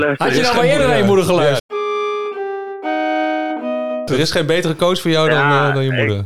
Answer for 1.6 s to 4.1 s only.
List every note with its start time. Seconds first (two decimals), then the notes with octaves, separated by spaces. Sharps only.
1.70 G#4 D6
2.33 G4
2.83 D#4 F#5
3.58 B3 D#5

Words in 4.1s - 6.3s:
Ja, er is geen betere coach voor jou dan, eh, dan je ik- moeder.